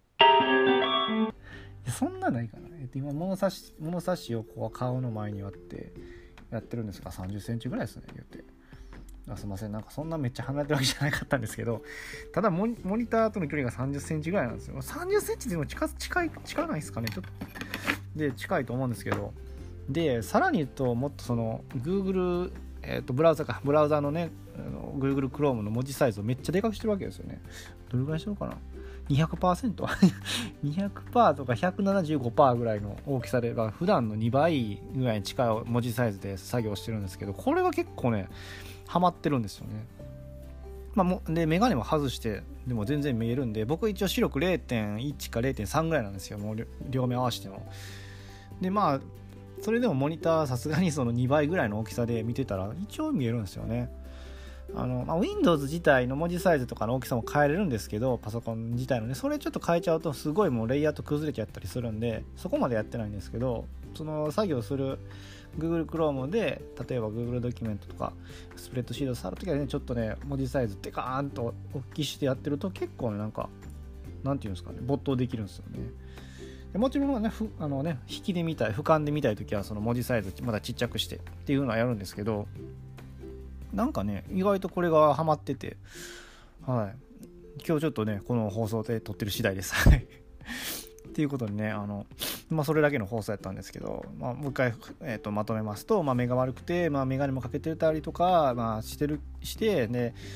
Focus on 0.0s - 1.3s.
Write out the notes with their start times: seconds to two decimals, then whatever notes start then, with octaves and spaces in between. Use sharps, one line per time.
0.21 G4 G#4 E5 A#5
0.40 C4 G4 C#5
0.67 B3 G4
0.82 E5 C#6 D6
1.08 A3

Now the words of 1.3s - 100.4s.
そんなないかな。えっと、今物差し、物差しをこう顔の前に割って やってるんですが、30センチぐらいですね、言って。あすいません、なんかそんなめっちゃ離れてるわけじゃなかったんですけど、ただモニ ターとの距離が30センチぐらいなんですよ。30センチでも近近い、近ないですかね、ちょっと。で、近いと思うんですけど、で、さらに言うと、もっとその、Google えー、とブラウザか。ブラウザのね Google Chrome の文字サイズをめっちゃでかくしてるわけですよね。どれぐらいしてるかな。200%200% とか175%ぐらいの大きさで普段の2倍ぐらいに近い文字サイズで作業してるんですけどこれが結構ね ハマってるんですよね。まあ、もで眼鏡も外してでも全然見えるんで僕一応視力0.1か0.3ぐらいなんですよ。もう両目合わせても。でまあ それでもモニターさすがにその2倍ぐらいの大きさで見てたら一応見えるんですよね。あの、まあ、Windows 自体の文字サイズとかの大きさも変えれるんですけどパソコン自体のねそれちょっと変えちゃうとすごいもうレイアウト崩れちゃったりするんでそこまでやってないんですけどその作業する Google Chrome で例えば Google ドキュメントとか スプレッドシート触るときはねちょっとね文字サイズってガーンと大きくしてやってると結構ねなんかなんていうんですかね没頭できるんですよね。もちろんねあのね引きで見たい俯瞰で見たい時はその文字サイズまだちっちゃくしてっていうのはやるんですけどなんかね意外とこれがハマってて。はい。今日ちょっとねこの放送で撮ってる次第です。はい。っていうことでねあのまあそれだけの放送やったんですけど、まあ、もう一回、えーと、まとめますと、まあ、目が悪くて、まあ、眼鏡もかけてたりとか、まあ、してるしてで